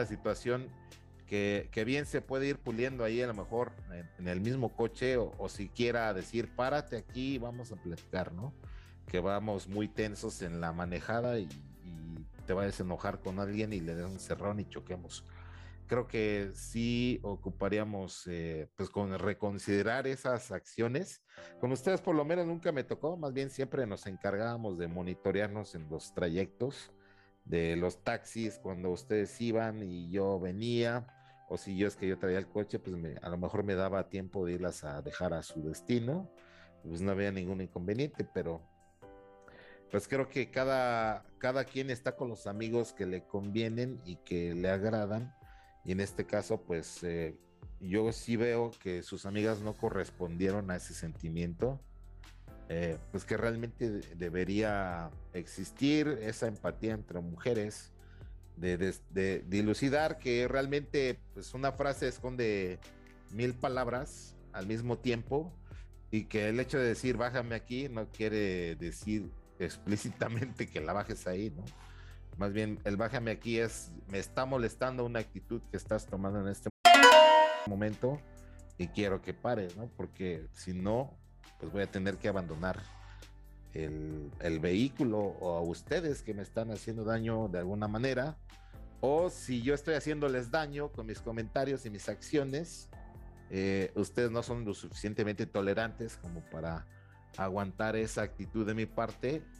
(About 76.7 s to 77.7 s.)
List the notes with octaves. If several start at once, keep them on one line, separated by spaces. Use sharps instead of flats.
F4
C#4
B4
D#4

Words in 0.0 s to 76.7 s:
situación que, bien se puede ir puliendo ahí a lo mejor en, el mismo coche o, siquiera decir, párate aquí vamos a platicar, ¿no? Que vamos muy tensos en la manejada y, te vayas a enojar con alguien y le des un cerrón y choquemos. Creo que sí ocuparíamos, eh, pues, con reconsiderar esas acciones. Con ustedes, por lo menos, nunca me tocó, más bien siempre nos encargábamos de monitorearnos en los trayectos de los taxis cuando ustedes iban y yo venía o si yo es que yo traía el coche, pues a lo mejor me daba tiempo de irlas a dejar a su destino, pues no había ningún inconveniente, pero pues creo que cada, cada quien está con los amigos que le convienen y que le agradan, y en este caso, pues eh, yo sí veo que sus amigas no correspondieron a ese sentimiento, eh, pues que realmente debería existir esa empatía entre mujeres de, dilucidar que realmente pues, una frase esconde mil palabras al mismo tiempo y que el hecho de decir bájame aquí no quiere decir explícitamente que la bajes ahí, ¿no? Más bien el bájame aquí es me está molestando una actitud que estás tomando en este